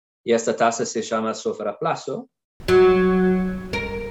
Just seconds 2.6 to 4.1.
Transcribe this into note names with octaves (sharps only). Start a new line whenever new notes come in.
F#3
A#4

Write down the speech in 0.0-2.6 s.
Y esta tasa se llama software a plazo.